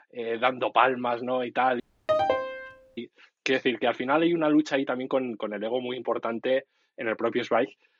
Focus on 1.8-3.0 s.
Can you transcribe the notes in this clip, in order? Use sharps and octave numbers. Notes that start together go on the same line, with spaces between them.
D#5
G5
C5